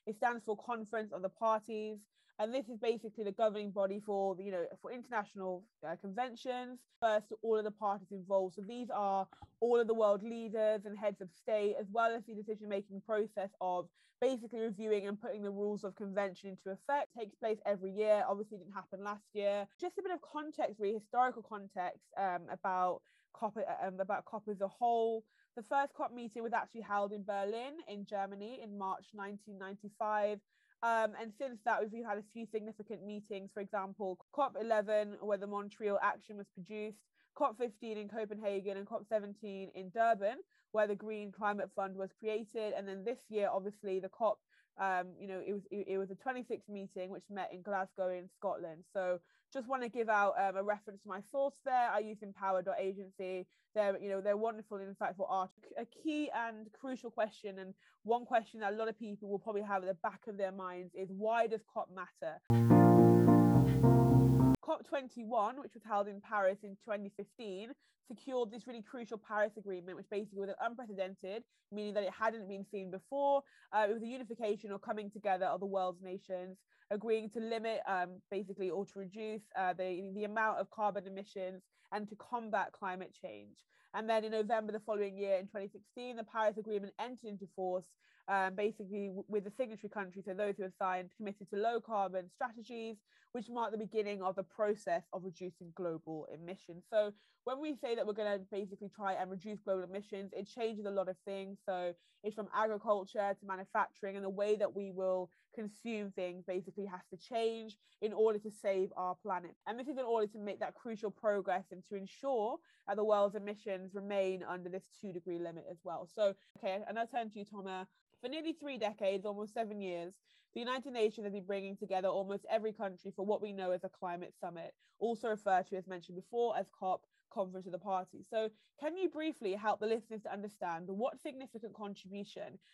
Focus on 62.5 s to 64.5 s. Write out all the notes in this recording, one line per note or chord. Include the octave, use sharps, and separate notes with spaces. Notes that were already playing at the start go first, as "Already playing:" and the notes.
Already playing: A#2
F3 A#3 D4 F4
A#2
F3 A#3 D4 F4
C2
C3 A#3 F4
C2
C3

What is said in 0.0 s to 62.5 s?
It stands for Conference of the Parties, and this is basically the governing body for you know for international uh, conventions. First, all of the parties involved. So these are all of the world leaders and heads of state, as well as the decision making process of basically reviewing and putting the rules of convention into effect. It takes place every year. Obviously, didn't happen last year. Just a bit of context, really historical context um, about COP um, about COP as a whole. The first COP meeting was actually held in Berlin, in Germany, in March 1995. Um, and since that, we've had a few significant meetings. For example, COP11, where the Montreal Action was produced, COP15 in Copenhagen, and COP17 in Durban, where the Green Climate Fund was created. And then this year, obviously, the COP, um, you know, it was it, it was a 26th meeting which met in Glasgow in Scotland. So just want to give out um, a reference to my source there. I use Empower.agency. They're, you know, they're wonderful insightful art. A key and crucial question, and one question that a lot of people will probably have at the back of their minds is why does COP matter?